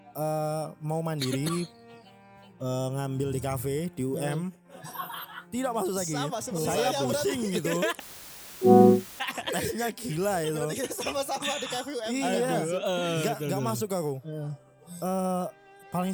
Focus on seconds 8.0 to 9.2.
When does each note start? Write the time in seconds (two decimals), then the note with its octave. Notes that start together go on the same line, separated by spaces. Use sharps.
8.63 A2 G3 B3 F#4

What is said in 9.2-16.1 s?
Tesnya gila itu. Berarti kita sama-sama di KVUM. Iya, eh, nggak betul. masuk aku. Eh, paling